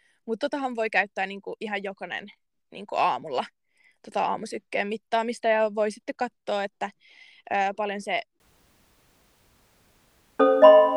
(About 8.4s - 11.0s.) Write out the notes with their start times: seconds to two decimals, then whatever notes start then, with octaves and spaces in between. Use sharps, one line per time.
10.39 C#4 A4 C5 D#6
10.62 D#5 G5 B5 C6